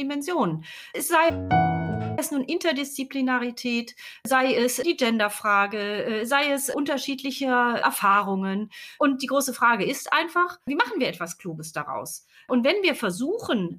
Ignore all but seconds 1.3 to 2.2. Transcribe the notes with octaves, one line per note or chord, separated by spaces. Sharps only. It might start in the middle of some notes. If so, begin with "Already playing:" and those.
Already playing: F#2
E3 F#5
A2